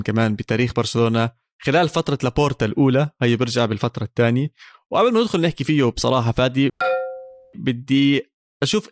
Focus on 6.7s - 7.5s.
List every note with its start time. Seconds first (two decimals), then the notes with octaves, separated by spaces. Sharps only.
6.81 C5 F#5 F6